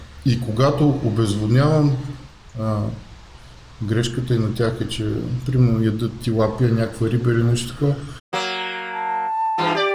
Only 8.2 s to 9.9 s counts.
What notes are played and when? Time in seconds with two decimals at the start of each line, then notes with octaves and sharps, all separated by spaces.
8.33 F#3 A#3
8.93 A5
9.58 G2 E3 F4
9.75 G4 D5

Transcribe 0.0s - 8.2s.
И когато обезводнявам, а, грешката и на тях е, че примерно ядат тилапия, някаква риба или нещо такова,